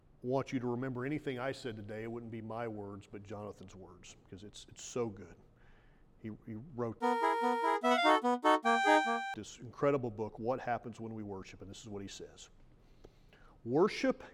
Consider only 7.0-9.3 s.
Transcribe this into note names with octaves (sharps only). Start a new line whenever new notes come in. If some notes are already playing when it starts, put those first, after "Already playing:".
B3 A#4
E4 G#4
B3
E4 G#4
B3 E5
F#5
F5
D#4 F#4 A4
B3
D#4 F#4 A4
A#3 G5
D#4 G#4
A#3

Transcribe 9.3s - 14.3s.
this incredible book, What Happens When We Worship, and this is what he says Worship